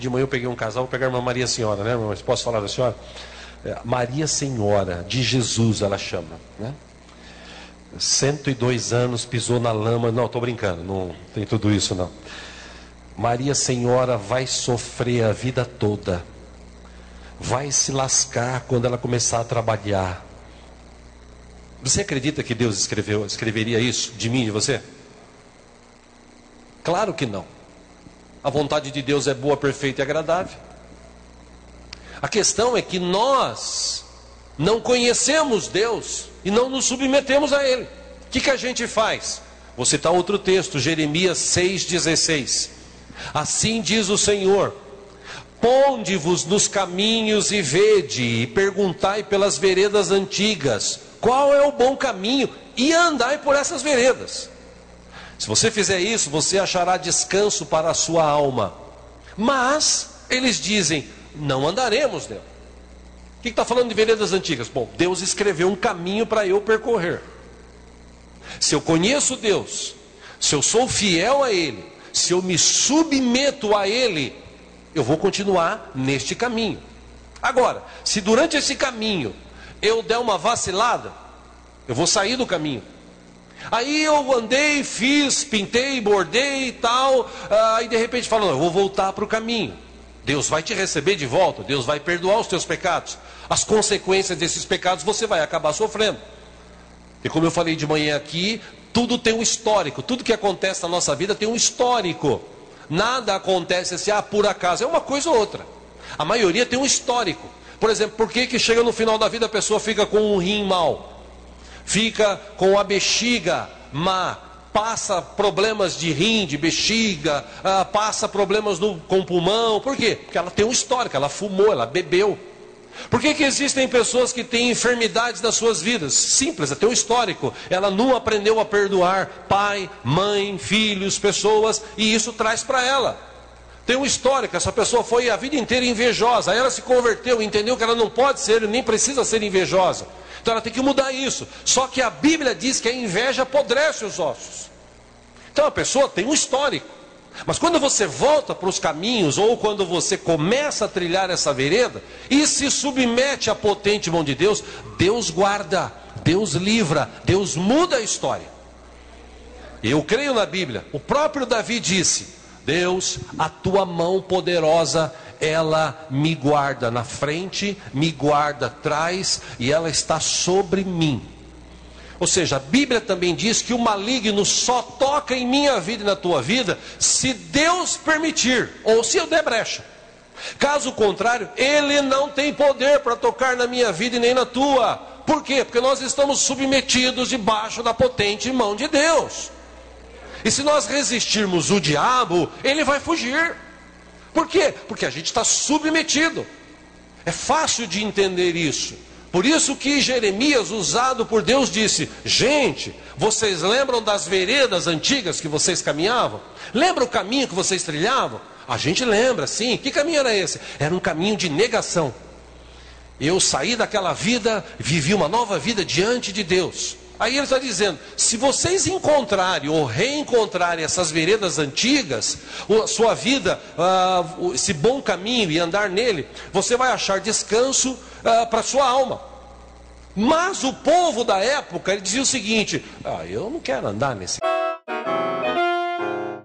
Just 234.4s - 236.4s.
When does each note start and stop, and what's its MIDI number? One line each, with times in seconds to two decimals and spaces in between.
234.41 234.70 64
234.41 234.70 66
234.41 234.70 72
234.41 234.70 76
234.88 234.99 57
234.88 234.99 58
234.88 234.99 63
234.88 234.99 66
234.88 234.99 70
234.88 234.99 75
235.05 235.39 40
235.05 235.39 48
235.05 235.39 52
235.05 235.39 54
235.05 235.39 76
235.43 235.54 41
235.43 235.54 59
235.43 235.54 75
235.56 235.96 65
235.56 235.96 77
235.98 236.35 44
235.98 236.35 48
235.98 236.35 65